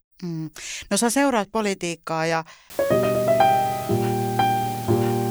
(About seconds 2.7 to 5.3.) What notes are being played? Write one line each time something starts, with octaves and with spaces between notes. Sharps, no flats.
C#5
B2 G3 D#5
D#5
D#5
E5
G5
A#2 G3
G5
A#2 G3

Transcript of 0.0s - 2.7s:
Mm. No sä seuraat politiikkaa ja,